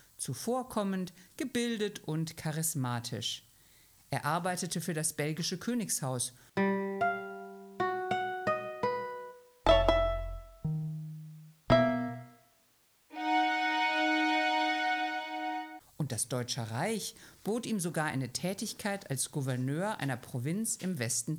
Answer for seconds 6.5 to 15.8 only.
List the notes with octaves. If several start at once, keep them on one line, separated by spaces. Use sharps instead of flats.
G3
F5
F#4
F#5
D#5
B4
F1 C#5 E5 A5
E5
D#3
B2 A#3 B3 E5
D#4 F#5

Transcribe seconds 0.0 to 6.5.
zuvorkommend, gebildet und charismatisch. Er arbeitete für das belgische Königshaus